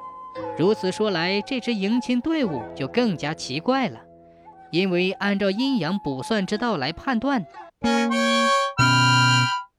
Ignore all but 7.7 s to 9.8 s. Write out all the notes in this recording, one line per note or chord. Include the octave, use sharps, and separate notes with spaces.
A#3 C#4 A#4 C#5
C#5 G5 C#6
B2 C#4 G5 B5 F6